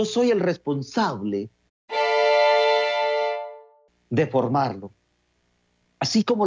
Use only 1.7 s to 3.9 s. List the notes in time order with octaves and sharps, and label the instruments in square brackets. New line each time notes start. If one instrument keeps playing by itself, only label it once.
[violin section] A4 D5 F5 B5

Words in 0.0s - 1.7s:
soy el responsable